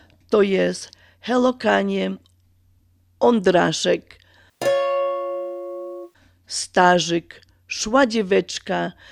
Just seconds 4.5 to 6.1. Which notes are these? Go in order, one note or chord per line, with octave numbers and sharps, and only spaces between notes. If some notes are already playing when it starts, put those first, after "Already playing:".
F4 C#5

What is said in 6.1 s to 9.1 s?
Starzyk, Szła dzieweczka,